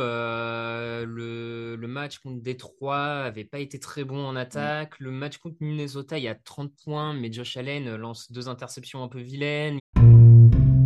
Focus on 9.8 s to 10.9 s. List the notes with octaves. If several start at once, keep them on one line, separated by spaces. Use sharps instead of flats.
A#2
C3